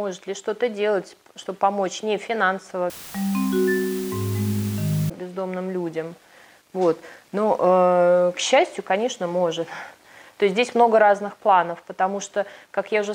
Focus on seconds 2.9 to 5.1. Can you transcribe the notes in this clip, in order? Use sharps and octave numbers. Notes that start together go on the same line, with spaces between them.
G3
C4
F#4
A6
G#2
G#3
D#3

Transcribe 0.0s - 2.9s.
может ли что-то делать, чтобы помочь не финансово